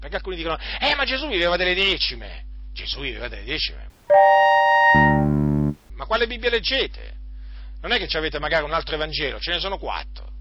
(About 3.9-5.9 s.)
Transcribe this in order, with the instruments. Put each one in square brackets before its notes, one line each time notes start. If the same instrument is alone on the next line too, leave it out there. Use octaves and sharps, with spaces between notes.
[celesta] D5 G5 [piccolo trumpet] A#5
[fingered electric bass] D2